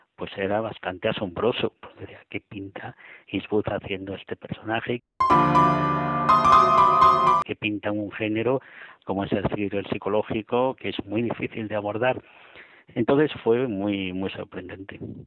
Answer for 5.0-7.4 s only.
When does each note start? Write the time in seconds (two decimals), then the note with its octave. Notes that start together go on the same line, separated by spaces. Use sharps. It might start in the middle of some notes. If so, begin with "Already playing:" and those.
5.20 C6
5.30 D#2 D3 F3 B5 D6
5.55 B5 D6
6.29 C6 D#6
6.45 D6
6.52 C6 D#6
6.77 B5 D6
7.01 C6 D#6
7.26 B5 D6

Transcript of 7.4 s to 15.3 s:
¿Qué pinta un género como es el psicológico, que es muy difícil de abordar? Entonces fue muy, muy sorprendente